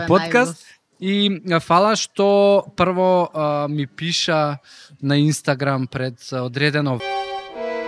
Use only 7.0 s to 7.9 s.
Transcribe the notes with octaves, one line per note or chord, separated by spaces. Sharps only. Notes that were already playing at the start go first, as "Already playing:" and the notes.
Already playing: G4 C#5 G5
A#3 E4 B4